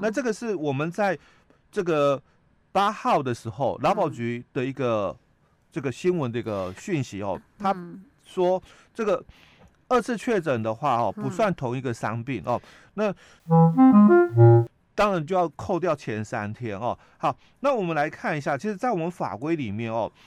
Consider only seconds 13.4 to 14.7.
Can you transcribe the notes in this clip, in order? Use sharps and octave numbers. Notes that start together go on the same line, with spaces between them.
E3
C4
G#3
F4
A#2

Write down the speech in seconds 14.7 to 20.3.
当然就要扣掉前三天哦。好，那我们来看一下，其实，在我们法规里面哦，